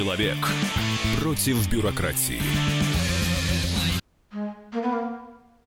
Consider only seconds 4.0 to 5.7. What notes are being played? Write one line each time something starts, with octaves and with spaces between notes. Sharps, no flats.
G#3
A#3
B3
A#3